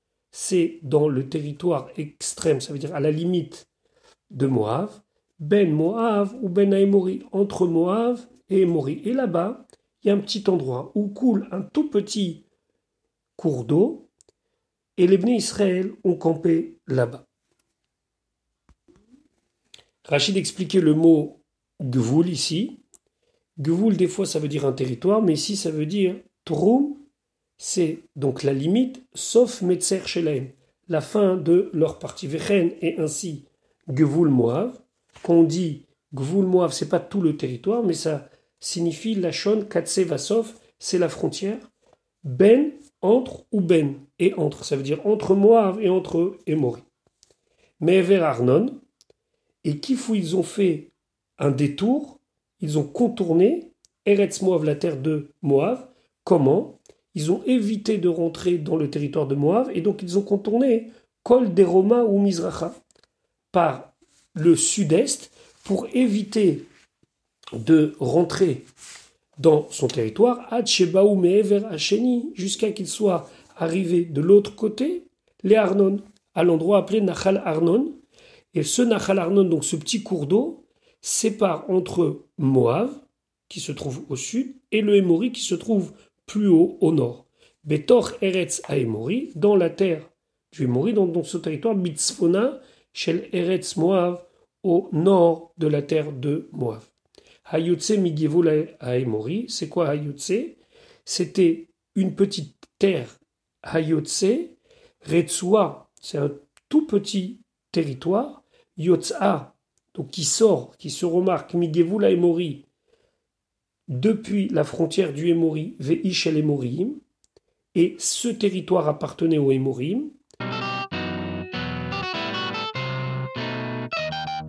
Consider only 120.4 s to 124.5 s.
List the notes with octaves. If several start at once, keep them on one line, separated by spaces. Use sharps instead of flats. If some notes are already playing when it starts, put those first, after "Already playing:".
Already playing: B1 B2 G3 C4 D#4
A4
G4
F#2 E3 B3 D#4 F#4
E2 B2 F#3 B3
G4
F#4
A2 G3 B3 E4
F#4
A4
C2 C3 F#3 C5
B2 A3 D#4
E5
D#2 D#3 D#5
G5
G5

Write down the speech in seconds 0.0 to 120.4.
c'est dans le territoire extrême, ça veut dire à la limite de Moav, Ben Moav ou Ben Aimori, entre Moav et Emori. Et là-bas, il y a un petit endroit où coule un tout petit cours d'eau et les Bnei Israël ont campé là-bas. Rachid expliquait le mot Gvoul ici. Gvoul, des fois, ça veut dire un territoire, mais ici, ça veut dire Troum, c'est donc la limite, sauf Metzer Shelaim, la fin de leur partie. Vechen et ainsi Gvoul Moav. Quand on dit Gvoul Moav, c'est pas tout le territoire, mais ça signifie Lachon Katse Vasov, c'est la frontière. Ben entre ou ben et entre, ça veut dire entre Moab et entre Emori. Mais vers Arnon, et Kifou, ils ont fait un détour, ils ont contourné Eretz Moab, la terre de Moab. Comment? Ils ont évité de rentrer dans le territoire de Moab, et donc ils ont contourné Kol Deroma ou Mizracha par le sud-est pour éviter de rentrer dans son territoire, jusqu'à qu'il soit arrivé de l'autre côté, les Arnon, à l'endroit appelé Nachal Arnon. Et ce Nachal Arnon, donc ce petit cours d'eau, sépare entre Moab, qui se trouve au sud, et le Hémori, qui se trouve plus haut au nord. Betor Eretz Aemori, dans la terre du Hémori, dans, ce territoire, Mitzvona, Shel Eretz Moab, au nord de la terre de Moab. Hayotse Migevol Aemori, c'est quoi Hayotse C'était une petite terre Hayotse, Retsua, c'est un tout petit territoire, Yotsa, donc qui sort, qui se remarque, Migevul Aemori, depuis la frontière du Emori, Veish el Emorim, et ce territoire appartenait au Emorim,